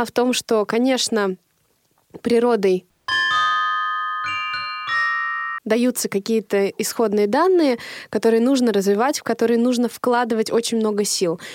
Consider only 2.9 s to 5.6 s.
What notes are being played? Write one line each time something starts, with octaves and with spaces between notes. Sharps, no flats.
C6 G#6 A6 G7
D#6 G6
F#6 D7 F7
F#6
D6 E6 A#6